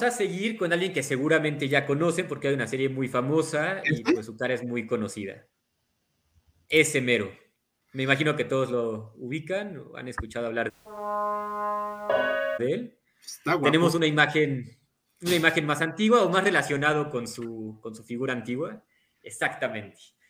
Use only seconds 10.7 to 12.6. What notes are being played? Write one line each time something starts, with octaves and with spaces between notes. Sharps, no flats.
G#3
C#5 D#5 F#6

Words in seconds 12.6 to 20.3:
de él. Está guapo. Tenemos una imagen, una imagen más antigua o más relacionado con su, con su figura antigua. Exactamente.